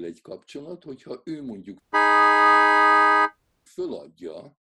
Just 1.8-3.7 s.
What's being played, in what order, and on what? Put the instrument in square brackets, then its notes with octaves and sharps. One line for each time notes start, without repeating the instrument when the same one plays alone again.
[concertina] D#4 G#4 B5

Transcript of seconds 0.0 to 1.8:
egy kapcsolat, hogyha ő mondjuk